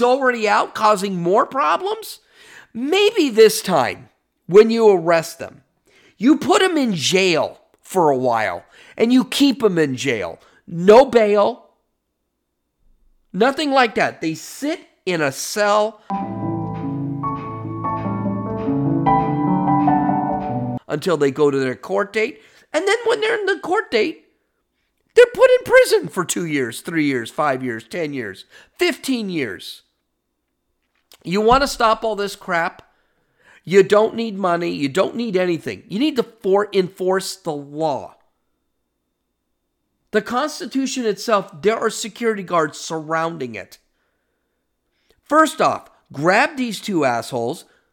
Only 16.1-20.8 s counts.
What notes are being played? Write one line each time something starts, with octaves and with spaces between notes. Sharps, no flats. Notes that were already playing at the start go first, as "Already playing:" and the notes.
Already playing: F#3 G3 G5 B5
A2
E3
A3
C#3
E3
A3 A5 C#6
A2
E3
A2 A5 C#6
G3
G3
A3
C#3
E3
A3 G5 B5
D3
F#3
D3 G5 B5
G3 F#5 A5
G3 F#5 A5
A3 D5 F#5
B2